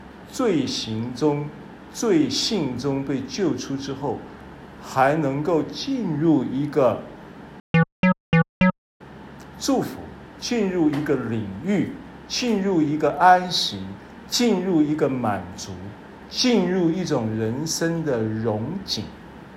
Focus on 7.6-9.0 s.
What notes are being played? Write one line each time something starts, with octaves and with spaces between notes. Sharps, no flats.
E3
F#3
E3
F#3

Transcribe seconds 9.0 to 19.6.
祝福，进入一个领域，进入一个安息，进入一个满足，进入一种人生的荣景。